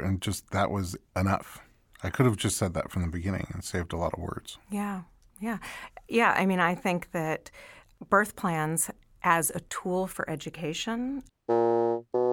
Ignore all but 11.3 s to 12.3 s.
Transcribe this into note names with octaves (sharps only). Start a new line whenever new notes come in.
A#2
B2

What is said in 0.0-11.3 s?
And just that was enough. I could have just said that from the beginning and saved a lot of words. Yeah. Yeah. Yeah. I mean, I think that birth plans as a tool for education